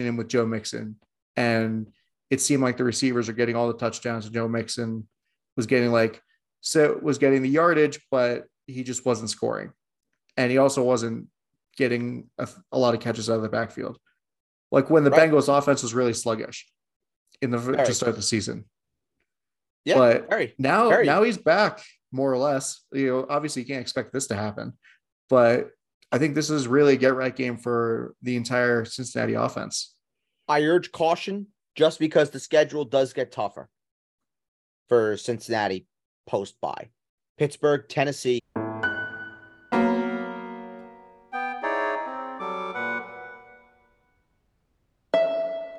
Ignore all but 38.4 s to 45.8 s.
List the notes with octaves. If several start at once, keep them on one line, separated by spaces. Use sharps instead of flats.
A2
F#6
F#3 A#3 B3
B3 G5
D#4 E4 G#4 C#5 D5
C4
F#3 G3 A4 D6
A#2 B4 F#5
E5